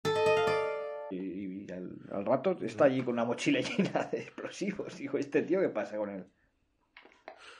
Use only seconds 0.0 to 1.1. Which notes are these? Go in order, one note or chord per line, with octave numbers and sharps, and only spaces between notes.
A4
D#5
D#5
F5
D5